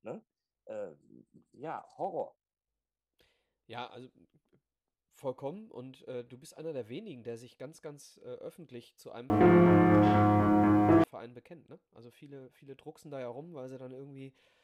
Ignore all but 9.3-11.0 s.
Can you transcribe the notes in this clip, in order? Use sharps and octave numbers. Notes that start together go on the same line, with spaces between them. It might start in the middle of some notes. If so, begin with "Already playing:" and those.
Already playing: G#2 A3
F3
G#2
G#2
G#2
G#2
G#2
E3